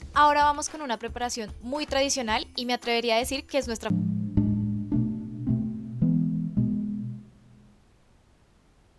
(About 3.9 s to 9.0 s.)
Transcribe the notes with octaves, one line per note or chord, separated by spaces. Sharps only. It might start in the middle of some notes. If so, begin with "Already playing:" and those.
Already playing: A2 F3 G#3 D4
A2 G#3 D4
B2 A3 D4
B2 A3 C4
E3 G#3 B3
B2 G#3 B3